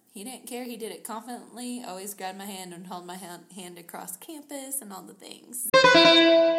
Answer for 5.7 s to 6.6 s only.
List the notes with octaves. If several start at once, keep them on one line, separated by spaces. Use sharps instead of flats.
C5
B4
E4
E4